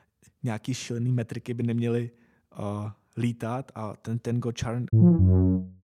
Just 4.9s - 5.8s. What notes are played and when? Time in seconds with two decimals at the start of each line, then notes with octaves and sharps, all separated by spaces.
4.92 A2
5.01 F3
5.10 E3
5.18 F#2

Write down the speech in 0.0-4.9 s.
nějaký šílený metriky by neměly uh, lítat a ten, ten code